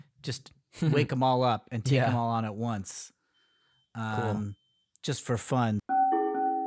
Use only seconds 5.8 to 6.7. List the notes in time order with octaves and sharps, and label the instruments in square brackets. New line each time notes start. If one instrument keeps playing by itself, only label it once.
[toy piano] C#4
E4 G#4
C#4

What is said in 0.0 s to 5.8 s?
just wake them all up and take Yeah. them all on at once, um, just for fun.